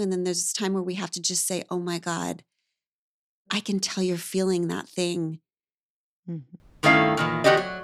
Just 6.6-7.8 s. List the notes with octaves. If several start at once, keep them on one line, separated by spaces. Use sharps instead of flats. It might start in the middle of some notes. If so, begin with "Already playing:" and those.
G2 D#3 A3 C#4 E4 F5
A#2 D#3 E3
E2 E3 F#4 G4 D5 D#5
F#3